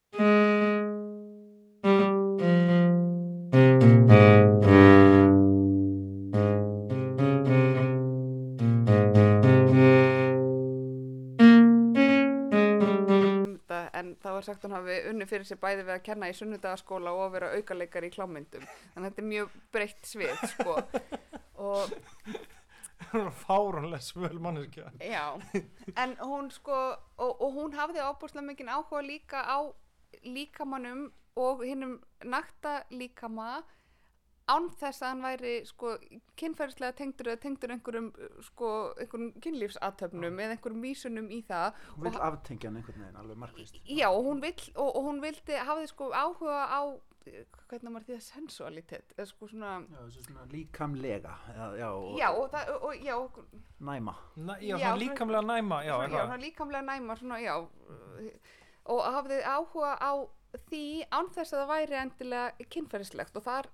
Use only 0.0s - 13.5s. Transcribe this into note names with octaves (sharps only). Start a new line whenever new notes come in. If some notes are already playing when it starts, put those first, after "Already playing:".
G#3
G3
F3
C3
A#2
G#2
G2
G#2
C3
C#3
C3
A#2
G#2
G#2
C3
C3
A#3
C#4
G#3
G3
G3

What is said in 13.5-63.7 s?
um þetta en þá er sagt hún hafi unni fyrir sér bæði við að kenna í sunnudagaskóla og vera aukaleikar í klámyndum. Þannig að þetta er mjög breytt svið sko. Og fáránlega svöl manneskja. Já, en hún sko og, og hún hafði ábúrslega mikinn áhuga líka á líkamannum og hinnum nakta líkama án þess að hann væri sko kynferðislega tengdur eða tengdur einhverjum sko einhverjum kynlífsatöfnum eða einhverjum vísunum í það Hún vil aftengja hann einhvern veginn, alveg markvist. já, og hún vill og, og hún vildi, hafði sko áhuga á hvernig maður því það sensualitet eða sko svona Já, svona líkamlega, já, já, og já, og, það, og, næma. Na, já, svona líkamlega næma já, svona, já, svona líkamlega næmar svona, já, og hafði áhuga á því án þess að það væri endilega kynferðislegt og þar